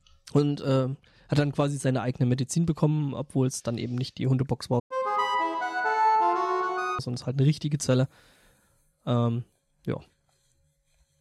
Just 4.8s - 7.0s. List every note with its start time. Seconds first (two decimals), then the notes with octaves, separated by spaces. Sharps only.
4.91 C5
5.06 G#4
5.18 B5
5.40 E4
5.61 F#5
5.84 A4
6.20 F4
6.35 F#4
6.62 F#5
6.77 D#6